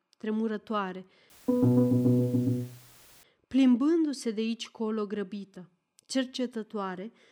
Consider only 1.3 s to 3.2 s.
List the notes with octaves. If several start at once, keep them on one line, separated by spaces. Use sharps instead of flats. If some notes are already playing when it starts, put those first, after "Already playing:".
B3
B2
B3
B2
B2
B3
B2
B2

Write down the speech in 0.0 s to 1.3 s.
tremurătoare,